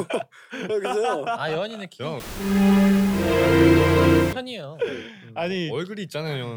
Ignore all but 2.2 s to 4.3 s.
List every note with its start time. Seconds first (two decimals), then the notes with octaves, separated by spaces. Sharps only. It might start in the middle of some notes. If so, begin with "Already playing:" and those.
2.33 G3 G#4
3.07 F2 D3 F3 E4 A#4 C5